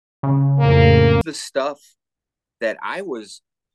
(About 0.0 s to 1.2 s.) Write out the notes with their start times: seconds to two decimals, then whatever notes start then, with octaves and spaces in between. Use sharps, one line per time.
0.23 C#3
0.59 F2 A2 A#3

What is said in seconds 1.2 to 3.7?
the stuff that I was,